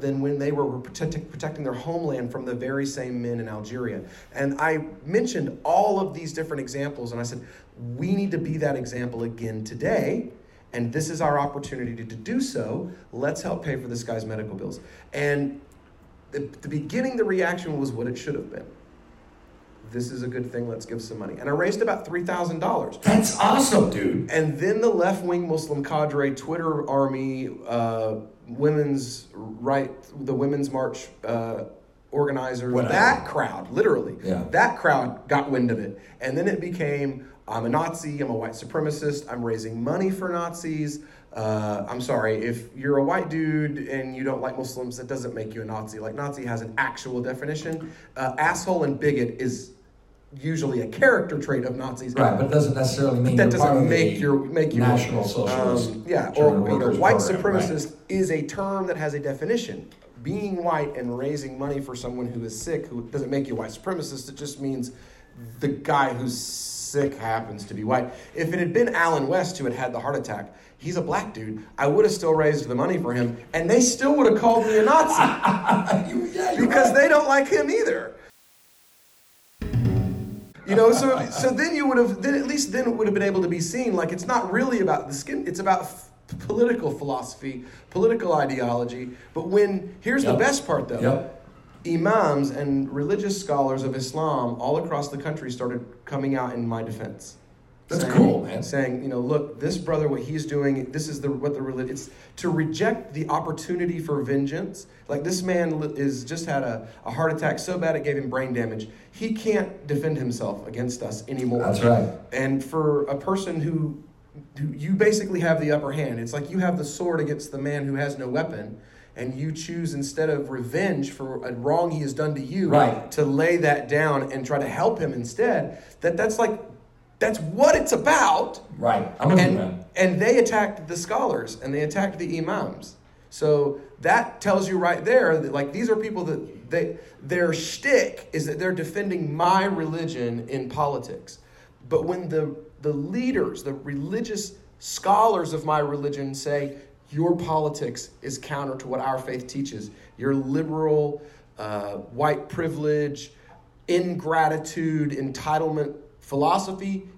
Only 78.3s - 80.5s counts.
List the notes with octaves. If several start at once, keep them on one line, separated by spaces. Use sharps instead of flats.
G#3
A#2
F#2
G#3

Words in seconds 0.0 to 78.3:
than when they were protect, protecting their homeland from the very same men in Algeria. And I mentioned all of these different examples, and I said, we need to be that example again today. And this is our opportunity to, to do so. Let's help pay for this guy's medical bills. And the, the beginning, the reaction was what it should have been. This is a good thing. Let's give some money. And I raised about three thousand dollars. That's awesome, dude. And then the left wing Muslim cadre, Twitter army, uh, women's right, the women's march uh, organizer, Whatever. that crowd, literally, Yeah. that crowd got wind of it. And then it became I'm a Nazi, I'm a white supremacist, I'm raising money for Nazis. Uh, I'm sorry, if you're a white dude and you don't like Muslims, that doesn't make you a Nazi. Like, Nazi has an actual definition. Uh, asshole and bigot is usually a character trait of Nazis. Right, but it doesn't necessarily mean that doesn't make your make you National Socialist. Um, yeah, German or you know, white Program, right. supremacist is a term that has a definition. being white and raising money for someone who is sick, who doesn't make you a white supremacist. It just means the guy who's sick happens to be white. If it had been Allen West who had had the heart attack, he's a black dude. I would have still raised the money for him, and they still would have called me a Nazi because they don't like him either.